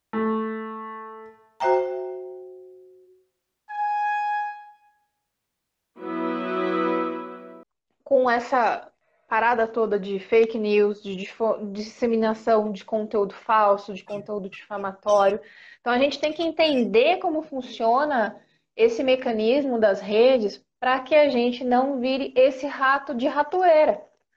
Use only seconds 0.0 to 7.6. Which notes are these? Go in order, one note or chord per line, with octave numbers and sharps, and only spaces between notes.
A3
F#4 C5 E5 G5 A#5
G#5
F#3 B3 E4 G4 B4 E5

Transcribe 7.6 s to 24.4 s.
com essa parada toda de fake news, de, de disseminação de conteúdo falso, de conteúdo difamatório. Então a gente tem que entender como funciona esse mecanismo das redes para que a gente não vire esse rato de ratoeira